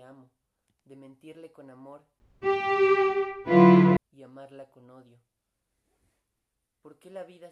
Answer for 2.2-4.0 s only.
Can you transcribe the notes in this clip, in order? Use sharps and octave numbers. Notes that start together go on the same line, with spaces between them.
G4
D3 F#3 E4 F4 B4